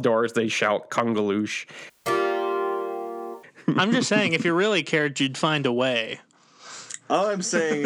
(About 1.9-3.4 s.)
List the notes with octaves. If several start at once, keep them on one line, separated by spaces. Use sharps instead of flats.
G3 A#3 F4